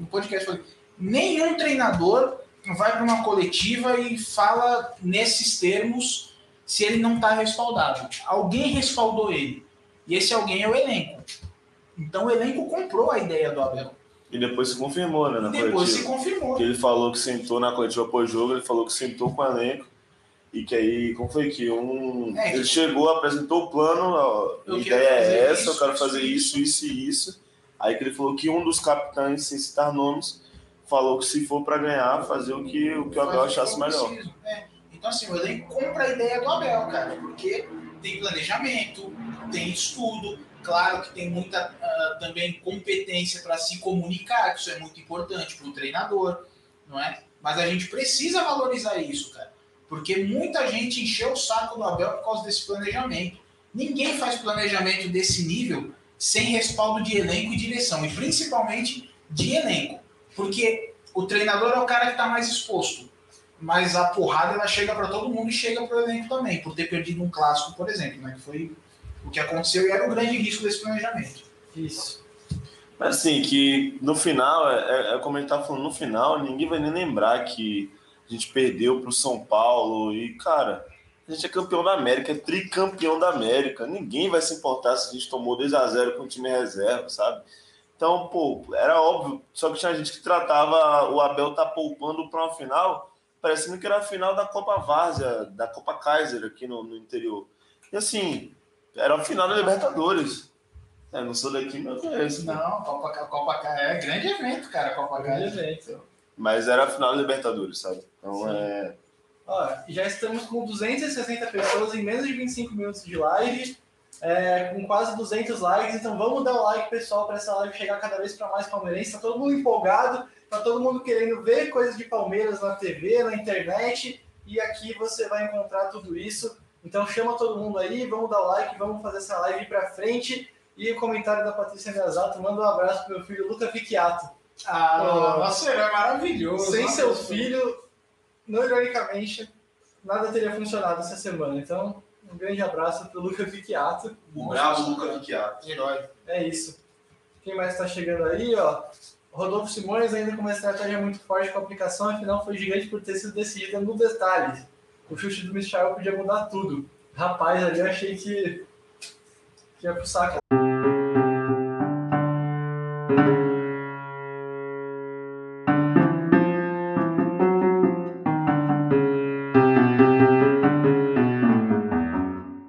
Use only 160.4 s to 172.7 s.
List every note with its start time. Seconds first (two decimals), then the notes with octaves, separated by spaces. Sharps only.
160.51 C3
160.83 C#3
161.15 C3
161.48 C3
161.80 D3
162.12 D3
163.09 C#3
163.17 D3
163.26 C#3
165.67 D3
165.96 F3
165.99 E3
166.32 F3
166.96 E3
167.18 F3
167.39 F#3
167.61 F#3
167.83 F3
168.26 D#3
168.47 D3
168.69 D3
168.90 C#3
169.54 C3
169.76 B2
169.98 C3
170.19 C3
170.41 C#3
170.63 D3
170.83 C#3
171.16 B2
171.42 A#2
171.49 A2
171.70 G#2
171.91 E2
172.13 F#2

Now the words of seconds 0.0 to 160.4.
No podcast, eu falei, nenhum treinador vai para uma coletiva e fala nesses termos se ele não está respaldado. Alguém respaldou ele. E esse alguém é o elenco. Então o elenco comprou a ideia do Abel. E depois se confirmou, né, na Depois se coletiva. confirmou. Que ele falou que sentou na coletiva pós-jogo, ele falou que sentou com o elenco. E que aí, como foi que um. É, que- ele chegou, apresentou o plano, ó, a ideia é essa, isso, eu quero fazer isso, isso e isso. Aí que ele falou que um dos capitães, sem citar nomes, falou que se for pra ganhar, fazer o que o, que o Abel que achasse melhor. né? Então, assim, o elenco compra a ideia do Abel, cara, porque tem planejamento, tem estudo, claro que tem muita ah, também competência para se comunicar, que isso é muito importante para o treinador, não é? Mas a gente precisa valorizar isso, cara, porque muita gente encheu o saco do Abel por causa desse planejamento. Ninguém faz planejamento desse nível sem respaldo de elenco e direção, e principalmente de elenco, porque o treinador é o cara que está mais exposto mas a porrada ela chega para todo mundo e chega para o elenco também, por ter perdido um clássico, por exemplo, né, que foi o que aconteceu e era o grande risco desse planejamento. Isso. Mas assim, que no final, é, é como a gente tá falando, no final, ninguém vai nem lembrar que a gente perdeu pro São Paulo e, cara, a gente é campeão da América, é tricampeão da América. Ninguém vai se importar se a gente tomou 2 a 0 com o time reserva, sabe? Então, pô, era óbvio, só que tinha gente que tratava o Abel tá poupando para uma final, parecendo que era a final da Copa Várzea, da Copa Kaiser aqui no, no interior. E assim, era a final da Libertadores. É, não sou daqui, mas conheço. né? Não, Copa, Copa é grande evento, cara, Copa Grande Grande. evento. Mas era a final da Libertadores, sabe? Então Sim. é. Ó, já estamos com 260 pessoas em menos de 25 minutos de live, é, com quase 200 likes. Então vamos dar o like, pessoal, para essa live chegar cada vez para mais palmeirenses. Tá todo mundo empolgado, tá todo mundo querendo ver coisas de Palmeiras na TV, na internet. E aqui você vai encontrar tudo isso. Então chama todo mundo aí, vamos dar o like, vamos fazer essa live ir para frente. E o comentário da Patrícia Meazato, manda um abraço pro meu filho Luca Vicchiato. Ah, Oh. nossa, é maravilhoso. Sem Nossa, seu filho, não ironicamente, nada teria funcionado essa semana. Então, um grande abraço pro Luca Vicchiato. O bravo Luca Vicchiato. Herói. É isso. Quem mais está chegando aí, ó? Rodolfo Simões ainda com uma estratégia muito forte com a aplicação, afinal foi gigante por ter sido decidida no detalhe. O chute do Michel podia mudar tudo. Rapaz, ali eu achei que, que ia pro saco.